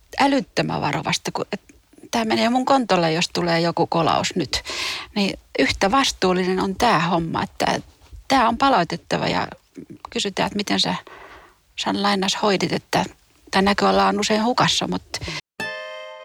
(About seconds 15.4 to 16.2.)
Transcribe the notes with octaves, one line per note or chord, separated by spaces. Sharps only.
C5 D#5 A5